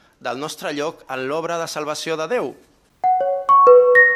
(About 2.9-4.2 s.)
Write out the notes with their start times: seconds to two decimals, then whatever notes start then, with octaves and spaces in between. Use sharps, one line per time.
3.04 F#5
3.21 C#5
3.49 C#6
3.67 B4
3.95 A#6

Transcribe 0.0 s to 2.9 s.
del nostre lloc en l'obra de salvació de Déu.